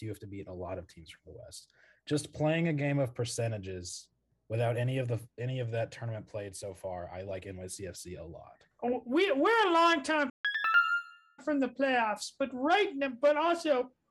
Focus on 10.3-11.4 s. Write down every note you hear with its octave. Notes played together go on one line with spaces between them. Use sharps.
G#6
A6
E6
F6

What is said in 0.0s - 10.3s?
you have to beat a lot of teams from the West. Just playing a game of percentages without any of the any of that tournament played so far, I like NYCFC a lot. We we're a long time